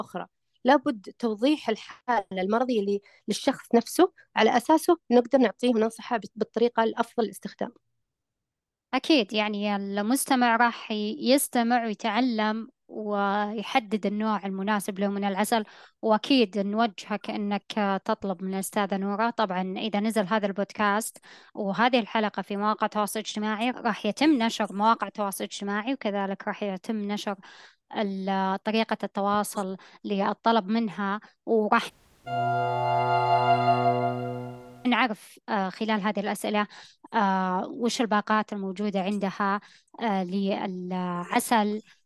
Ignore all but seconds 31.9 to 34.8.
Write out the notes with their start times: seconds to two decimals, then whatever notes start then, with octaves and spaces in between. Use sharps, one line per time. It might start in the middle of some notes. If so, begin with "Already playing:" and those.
32.27 B2 F5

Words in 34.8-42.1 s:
نعرف آه، خلال هذه الأسئلة آه، وش الباقات الموجودة عندها آه، للعسل